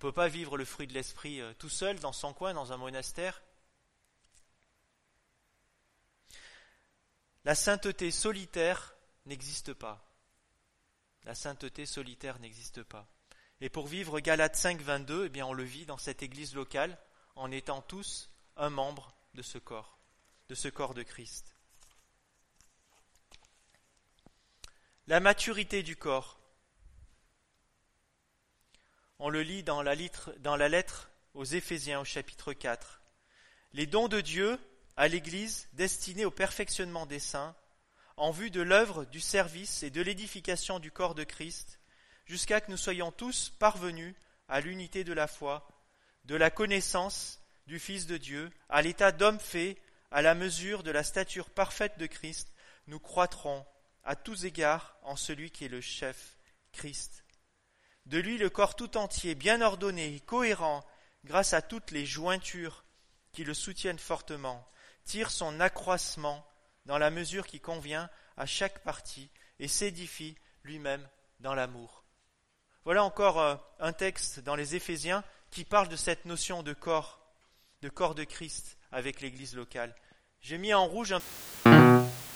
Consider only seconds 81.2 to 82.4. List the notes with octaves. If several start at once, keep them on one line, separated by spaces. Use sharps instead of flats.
A#2
D#3
B2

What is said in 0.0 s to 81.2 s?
peut pas vivre le fruit de l'esprit euh, tout seul, dans son coin, dans un monastère. la sainteté solitaire n'existe pas. La sainteté solitaire n'existe pas. Et pour vivre Galates 5, 22, eh bien, on le vit dans cette église locale en étant tous un membre de ce corps, de ce corps de Christ. La maturité du corps. On le lit dans la, dans la lettre aux Éphésiens au chapitre 4. Les dons de Dieu à l'Église destinés au perfectionnement des saints, en vue de l'œuvre du service et de l'édification du corps de Christ, jusqu'à que nous soyons tous parvenus à l'unité de la foi, de la connaissance du Fils de Dieu, à l'état d'homme fait, à la mesure de la stature parfaite de Christ, nous croîtrons à tous égards en celui qui est le chef, Christ. De lui le corps tout entier, bien ordonné et cohérent, grâce à toutes les jointures qui le soutiennent fortement, tire son accroissement dans la mesure qui convient à chaque partie et s'édifie lui-même dans l'amour. Voilà encore euh, un texte dans les Éphésiens qui parle de cette notion de corps, de corps de Christ avec l'Église locale. J'ai mis en rouge un